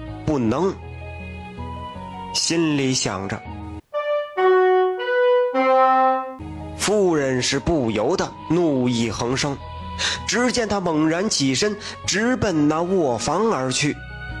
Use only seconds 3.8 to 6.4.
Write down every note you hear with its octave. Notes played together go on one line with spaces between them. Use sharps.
D5
F#4
B4
C4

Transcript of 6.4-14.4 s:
夫人是不由得怒意横生。只见他猛然起身，直奔那卧房而去。